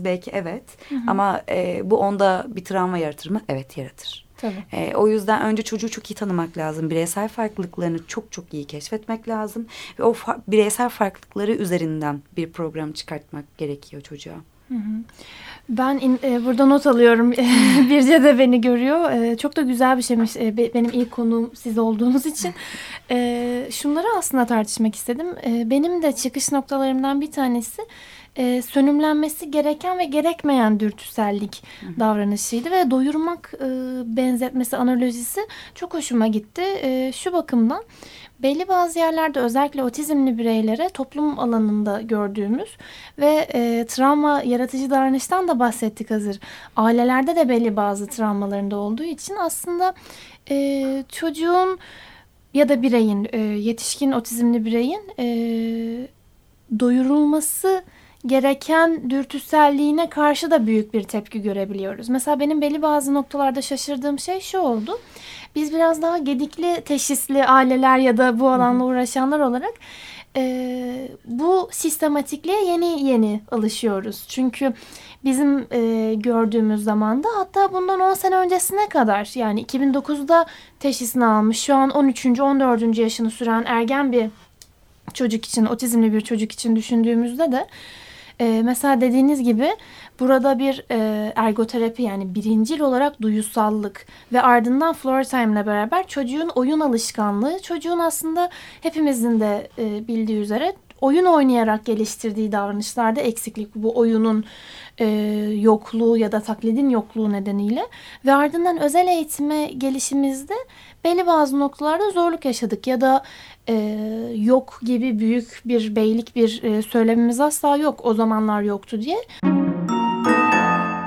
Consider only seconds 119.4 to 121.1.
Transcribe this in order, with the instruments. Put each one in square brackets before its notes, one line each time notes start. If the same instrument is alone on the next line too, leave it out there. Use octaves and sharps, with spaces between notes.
[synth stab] F#3 C#4 D#4
F3
[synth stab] A#3 F#4 [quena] A#5 [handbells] E6
[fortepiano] A3 B3 D#4 [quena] A5 [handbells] D#6 A#6
[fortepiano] F2 [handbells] A3 D#6 A6 [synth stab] F#5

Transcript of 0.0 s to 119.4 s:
Belki evet. Hı hı. Ama e, bu onda bir travma yaratır mı? Evet yaratır. Tabii. E, o yüzden önce çocuğu çok iyi tanımak lazım. Bireysel farklılıklarını çok çok iyi keşfetmek lazım. Ve o fa bireysel farklılıkları üzerinden bir program çıkartmak gerekiyor çocuğa. Hı hı. Ben in, e, burada not alıyorum. Birce de beni görüyor. E, çok da güzel bir şeymiş. E, benim ilk konuğum siz olduğunuz için. E, şunları aslında tartışmak istedim. E, benim de çıkış noktalarımdan bir tanesi e, sönümlenmesi gereken ve gerekmeyen dürtüsellik Hı. davranışıydı ve doyurmak e, benzetmesi analojisi çok hoşuma gitti. E, şu bakımdan belli bazı yerlerde özellikle otizmli bireylere toplum alanında gördüğümüz ve e, travma yaratıcı davranıştan da bahsettik hazır. Ailelerde de belli bazı travmalarında olduğu için aslında e, çocuğun ya da bireyin, e, yetişkin otizmli bireyin e, doyurulması gereken dürtüselliğine karşı da büyük bir tepki görebiliyoruz. Mesela benim belli bazı noktalarda şaşırdığım şey şu oldu. Biz biraz daha gedikli teşhisli aileler ya da bu alanla uğraşanlar olarak e, bu sistematikliğe yeni yeni alışıyoruz. Çünkü bizim e, gördüğümüz zamanda hatta bundan 10 sene öncesine kadar yani 2009'da teşhisini almış şu an 13. 14. yaşını süren ergen bir çocuk için otizmli bir çocuk için düşündüğümüzde de e, mesela dediğiniz gibi burada bir e, ergoterapi yani birincil olarak duyusallık ve ardından floor time ile beraber çocuğun oyun alışkanlığı çocuğun aslında hepimizin de e, bildiği üzere oyun oynayarak geliştirdiği davranışlarda eksiklik bu oyunun e, yokluğu ya da taklidin yokluğu nedeniyle ve ardından özel eğitime gelişimizde belli bazı noktalarda zorluk yaşadık ya da e, yok gibi büyük bir beylik bir e, söylemimiz asla yok o zamanlar yoktu diye.